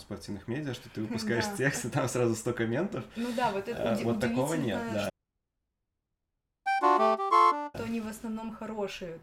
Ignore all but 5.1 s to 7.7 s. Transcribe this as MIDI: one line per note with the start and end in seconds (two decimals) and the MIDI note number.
6.67 6.78 79
6.82 6.97 62
6.82 6.97 65
6.82 6.97 66
6.98 7.14 57
6.98 7.14 67
7.18 7.29 67
7.31 7.51 65
7.31 7.51 69
7.31 7.51 84
7.31 7.51 85
7.51 7.67 62